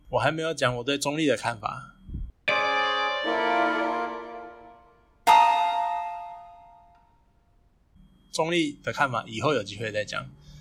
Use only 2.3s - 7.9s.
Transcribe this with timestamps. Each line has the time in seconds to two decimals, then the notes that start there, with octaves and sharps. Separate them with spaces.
2.49 C#4 G#4 C5 D5
3.26 A#3 E4 F4 A4 A#4
5.27 F5 A5 A#5 D#6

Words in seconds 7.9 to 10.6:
中立的看法以后有机会再讲。